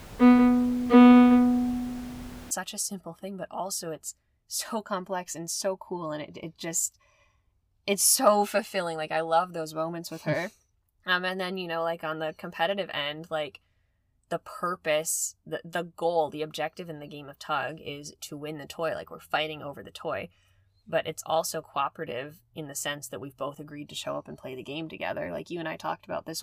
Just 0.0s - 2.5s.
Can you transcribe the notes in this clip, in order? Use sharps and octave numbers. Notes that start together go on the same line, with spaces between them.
B3
B3